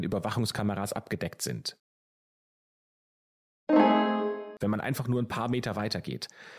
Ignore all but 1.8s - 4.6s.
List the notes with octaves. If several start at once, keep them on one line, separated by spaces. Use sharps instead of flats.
A3 C4 D#4 G#4